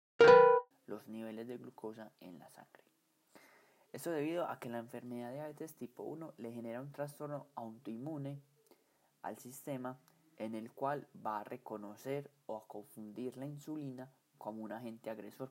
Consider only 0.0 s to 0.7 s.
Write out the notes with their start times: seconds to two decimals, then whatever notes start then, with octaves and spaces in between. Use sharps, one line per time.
0.21 A#4
0.24 G5
0.28 B4